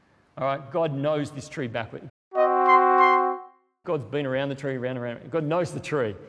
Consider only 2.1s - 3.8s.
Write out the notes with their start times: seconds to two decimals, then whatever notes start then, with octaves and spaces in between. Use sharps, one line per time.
2.34 C4 F#4 D#5
2.66 C6
2.98 C6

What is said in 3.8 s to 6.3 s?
God's been around the tree, around, around. God knows the tree.